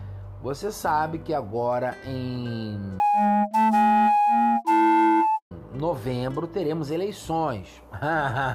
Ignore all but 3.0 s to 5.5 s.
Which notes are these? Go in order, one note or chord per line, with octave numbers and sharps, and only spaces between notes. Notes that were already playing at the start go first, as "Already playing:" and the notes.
Already playing: G#5
G#3
A3 A5
G#5
A#3
E4 A5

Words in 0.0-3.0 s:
Você sabe que agora em